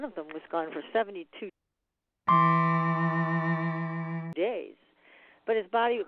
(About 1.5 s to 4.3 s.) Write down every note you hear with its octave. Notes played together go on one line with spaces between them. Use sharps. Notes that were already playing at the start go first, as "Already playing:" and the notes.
E3 C6 D6